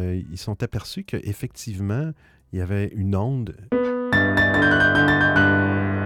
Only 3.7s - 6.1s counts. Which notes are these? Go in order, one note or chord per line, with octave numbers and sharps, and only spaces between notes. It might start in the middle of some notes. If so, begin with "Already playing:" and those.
B3
G2 A6
A6
D3 A6
G6
F#6
G6
D3 G6
A6
G6
G2 F#6